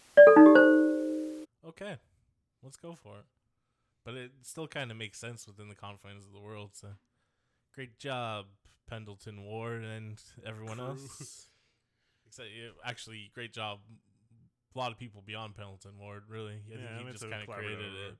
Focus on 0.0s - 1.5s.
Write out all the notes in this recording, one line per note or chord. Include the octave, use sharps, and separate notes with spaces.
D5
A4
D#4
G4
C5